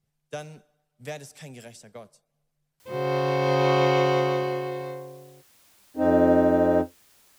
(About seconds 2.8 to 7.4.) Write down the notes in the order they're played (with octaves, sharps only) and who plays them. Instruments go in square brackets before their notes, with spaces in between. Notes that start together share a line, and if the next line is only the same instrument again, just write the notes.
[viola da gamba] C#3 F#4 C5
[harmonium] F2 C4 D#4